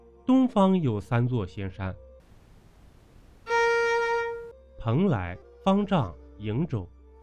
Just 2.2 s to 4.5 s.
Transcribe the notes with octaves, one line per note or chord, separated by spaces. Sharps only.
A#4